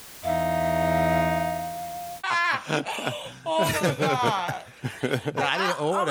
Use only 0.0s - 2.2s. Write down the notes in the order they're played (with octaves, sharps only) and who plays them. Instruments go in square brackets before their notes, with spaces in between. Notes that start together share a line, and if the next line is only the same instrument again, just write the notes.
[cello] E2 D#4 [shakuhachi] E5 [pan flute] F5